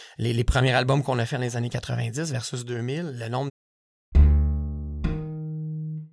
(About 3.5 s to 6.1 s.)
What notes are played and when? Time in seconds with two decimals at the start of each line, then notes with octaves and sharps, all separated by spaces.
4.15 D2
5.04 D#3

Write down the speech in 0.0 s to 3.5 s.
les, les premiers albums qu'on a fait dans les années 90 versus 2000, le nombre